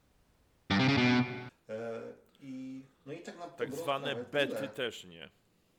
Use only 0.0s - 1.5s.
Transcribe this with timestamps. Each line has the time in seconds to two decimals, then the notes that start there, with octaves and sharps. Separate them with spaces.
0.71 G2
0.79 C3
0.88 C#3
0.97 B2